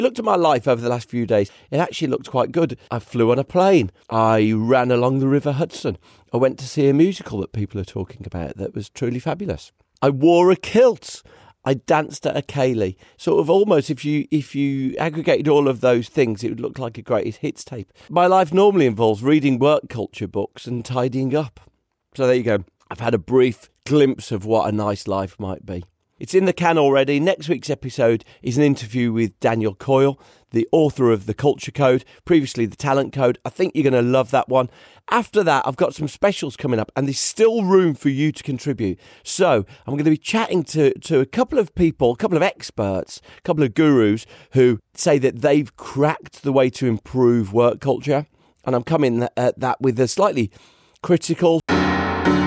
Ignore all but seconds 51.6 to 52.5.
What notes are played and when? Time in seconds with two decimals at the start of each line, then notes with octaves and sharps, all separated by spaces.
51.69 F1 D#2 D3 F#3
52.25 D3 F#3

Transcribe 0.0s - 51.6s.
you looked at my life over the last few days, it actually looked quite good. I flew on a plane. I ran along the River Hudson. I went to see a musical that people are talking about that was truly fabulous. I wore a kilt. I danced at a ceilidh. Sort of almost if you if you aggregated all of those things, it would look like a greatest hits tape. My life normally involves reading work culture books and tidying up. So there you go. I've had a brief glimpse of what a nice life might be. It's in the can already. Next week's episode is an interview with Daniel Coyle, the author of The Culture Code, previously The Talent Code. I think you're going to love that one. After that, I've got some specials coming up, and there's still room for you to contribute. So I'm going to be chatting to, to a couple of people, a couple of experts, a couple of gurus who say that they've cracked the way to improve work culture. And I'm coming at uh, that with a slightly critical,